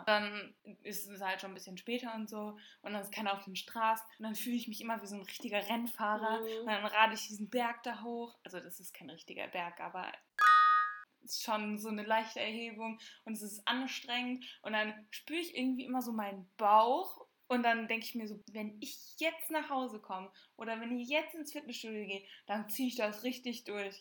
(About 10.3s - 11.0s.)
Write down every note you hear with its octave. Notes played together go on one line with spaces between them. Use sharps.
D#6 F#6 G#6 A#6